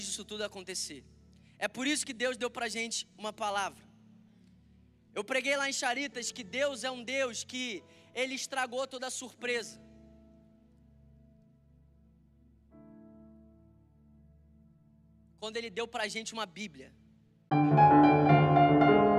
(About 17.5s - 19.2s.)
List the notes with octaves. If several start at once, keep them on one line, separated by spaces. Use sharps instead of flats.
D3 G5
D2
G#5
D3
G5
D3
G5
D2 F5
D3
F5
D3
F5
G#3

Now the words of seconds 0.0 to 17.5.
disso tudo acontecer. É por isso que Deus deu para gente uma palavra. Eu preguei lá em Charitas que Deus é um Deus que Ele estragou toda a surpresa. quando Ele deu para a gente uma Bíblia,